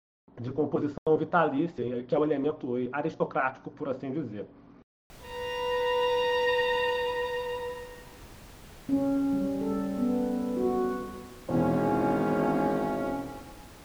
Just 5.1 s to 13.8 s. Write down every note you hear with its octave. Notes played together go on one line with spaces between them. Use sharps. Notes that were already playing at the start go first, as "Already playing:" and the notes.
B4 A#5
C#4
G3
A4
B3
F#4
G#1 E2 B2 C#4 C5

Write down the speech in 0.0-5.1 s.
de composição vitalícia, que é o elemento aristocrático, por assim dizer.